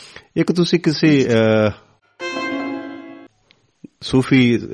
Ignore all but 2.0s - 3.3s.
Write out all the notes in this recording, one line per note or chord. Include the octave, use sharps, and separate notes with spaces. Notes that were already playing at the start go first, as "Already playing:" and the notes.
F4 C5
C#4
E4
C#4
E4